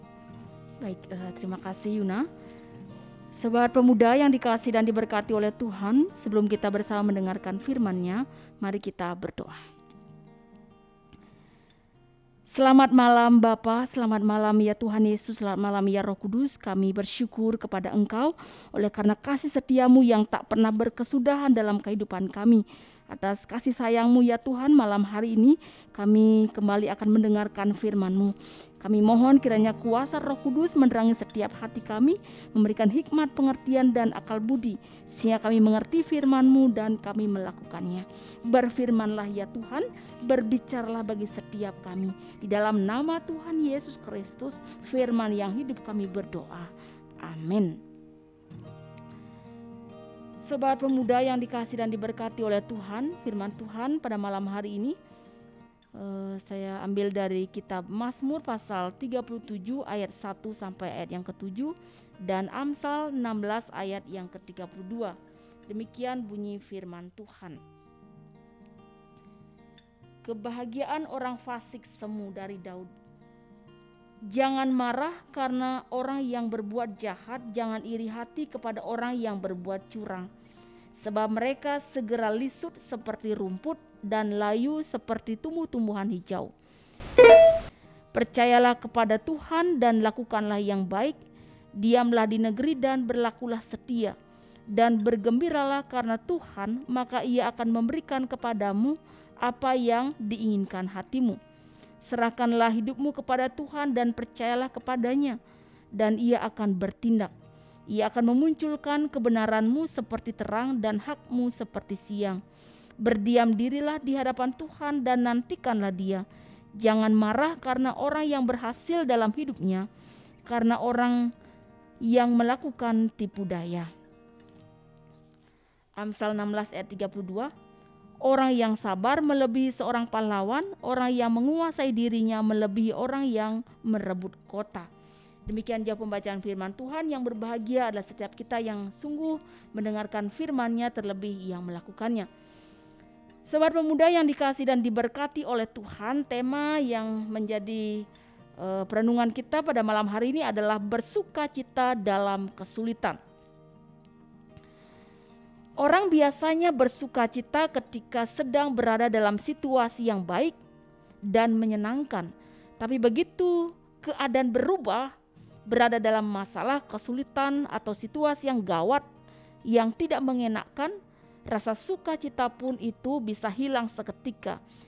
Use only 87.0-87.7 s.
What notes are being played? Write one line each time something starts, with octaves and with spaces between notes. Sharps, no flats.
B4
A#4
E5